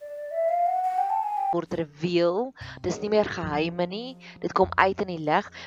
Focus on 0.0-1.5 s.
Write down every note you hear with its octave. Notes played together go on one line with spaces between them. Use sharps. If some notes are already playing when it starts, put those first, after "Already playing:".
Already playing: D5
E5
F5
F#5
F#5
G5
A5
G#5
G5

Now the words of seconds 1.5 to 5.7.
word reveal. Dis nie meer geheime nie. Dit kom uit in die lig.